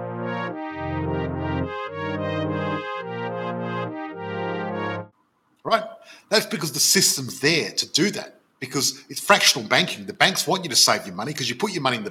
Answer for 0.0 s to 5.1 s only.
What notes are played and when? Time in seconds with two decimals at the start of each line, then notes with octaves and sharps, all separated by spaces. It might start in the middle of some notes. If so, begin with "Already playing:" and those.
Already playing: A#2 F3
0.17 A#4 C#5
0.45 D#4 G4
0.73 F2 C3 D#3
1.02 G4 A#4
1.29 G4 A#4
1.57 G#4 C5
1.85 G2 D#3 A#4 C#5
2.14 C5 D#5
2.42 G#4 C5
2.97 A#2 F3 G4 A#4
3.26 G#4 C5
3.54 G#4 C5
3.82 D#4 G4
4.09 G#2 F3 G4 A#4
4.66 A#4 C#5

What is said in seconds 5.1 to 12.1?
Right? That's because the system's there to do that because it's fractional banking. The banks want you to save your money because you put your money in the